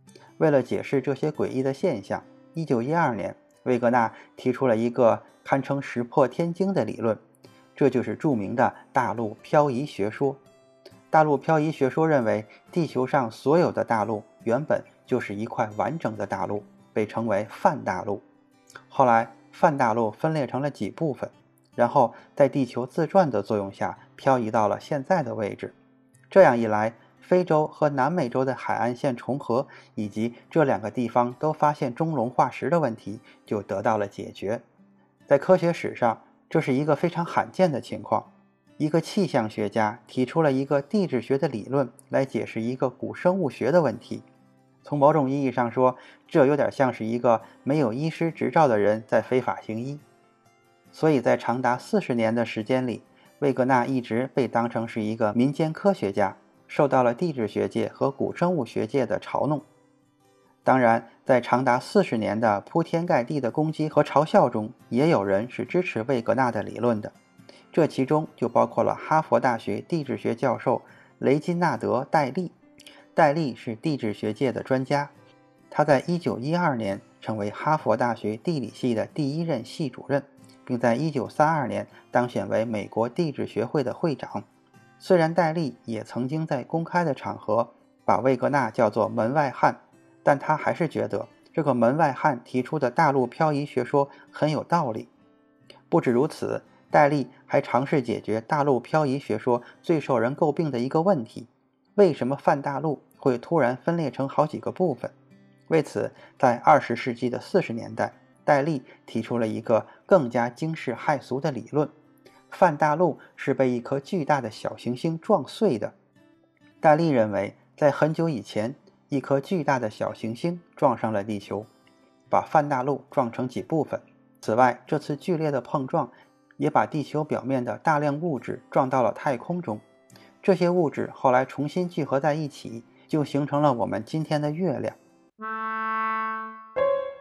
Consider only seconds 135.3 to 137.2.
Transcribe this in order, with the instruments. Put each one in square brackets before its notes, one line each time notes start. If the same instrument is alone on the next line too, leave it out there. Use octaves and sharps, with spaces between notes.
[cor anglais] A3
[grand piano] C5 C#5